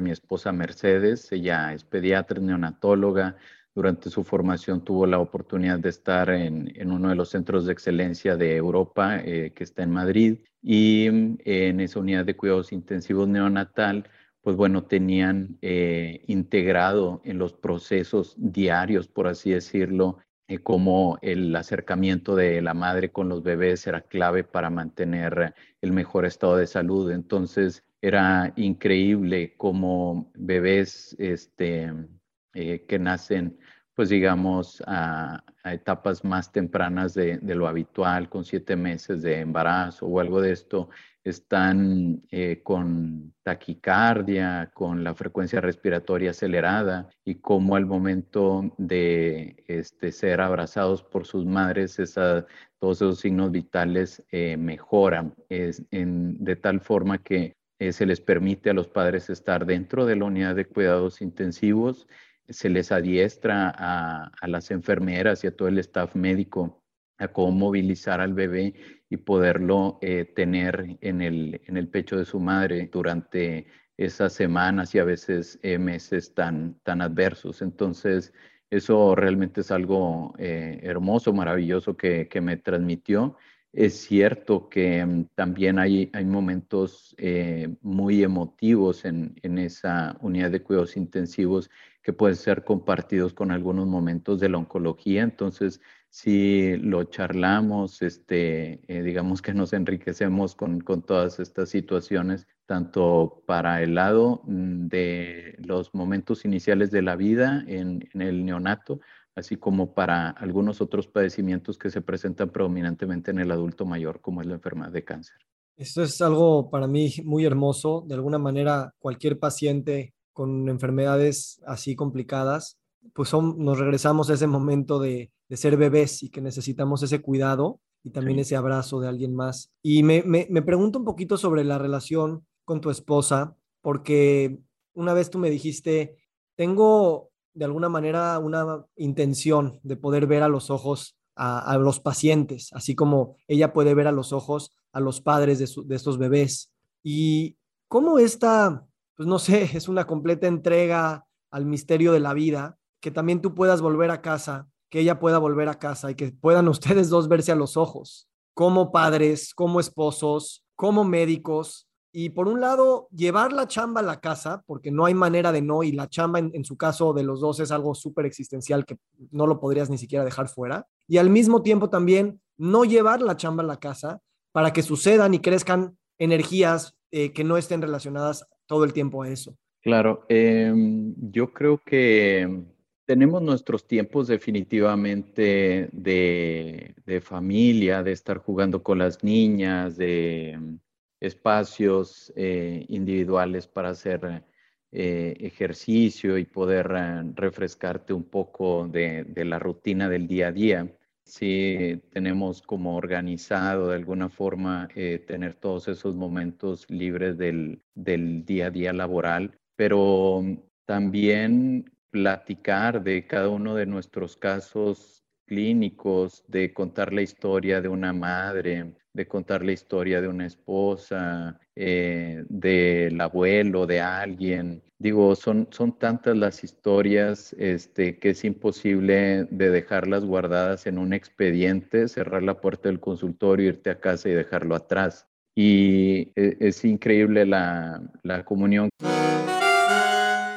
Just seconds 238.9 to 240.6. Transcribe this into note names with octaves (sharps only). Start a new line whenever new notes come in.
D#3 F#3 B3
F#4
G4 F5
G#3 F#5